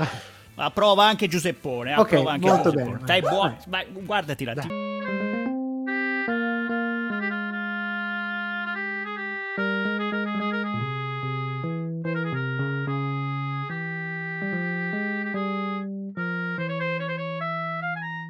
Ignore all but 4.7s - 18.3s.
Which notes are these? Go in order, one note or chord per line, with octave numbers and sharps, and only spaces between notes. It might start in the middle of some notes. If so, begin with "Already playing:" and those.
Already playing: G#3 C#5
C#5
G3 C5
G#3
A#3
C4
G4
A#3 F4
A#3 F4
G#3 F4
G4
F4
F4
F4
G4
G#4
G4
G3 A#4
G#3
G#4
G#3 A#4
G#4
G3
G#3 G#4
A#4
G#4
A#2
C3
C3
E3
E3 C5
A#4
G#4
C3 A#4
C#3
C#3 G#4
E3 G4
G3
F3
G#3
G4
G3 G#4
F3 A#4
E3 C5
C#5
C5
C#5
C5
C#5
E5
F5
G#5
A#5